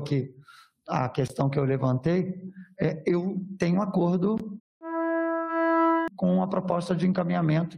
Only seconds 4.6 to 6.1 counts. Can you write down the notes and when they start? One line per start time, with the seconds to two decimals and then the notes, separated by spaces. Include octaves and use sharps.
4.84 E4
5.48 E4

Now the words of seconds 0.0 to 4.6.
aqui a questão que eu levantei, é, eu tenho acordo